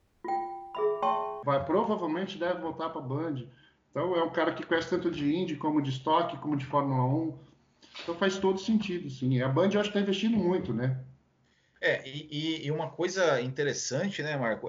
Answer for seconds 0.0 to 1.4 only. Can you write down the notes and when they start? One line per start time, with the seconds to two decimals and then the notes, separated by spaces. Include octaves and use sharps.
0.25 F4 G5
0.75 G#4 E5 B5
1.02 C#5 E5 G5 A5 C6 C#6